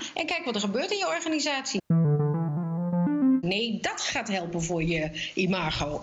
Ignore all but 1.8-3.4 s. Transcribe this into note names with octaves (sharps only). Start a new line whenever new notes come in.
E3
D3
D3
E3
D3
F3
E3
F3
F3
D4
C4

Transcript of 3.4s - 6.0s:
Nee, dat gaat helpen voor je imago.